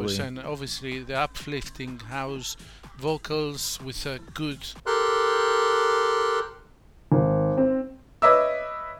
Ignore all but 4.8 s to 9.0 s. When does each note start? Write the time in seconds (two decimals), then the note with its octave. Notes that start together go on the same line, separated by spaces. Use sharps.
4.86 G4 A4 A#4 C6 F#6
7.12 G#1
7.57 C4
8.22 B4 C#5 D#5 E5 D6 E6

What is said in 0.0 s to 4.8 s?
voice, and obviously the uplifting house vocals with a good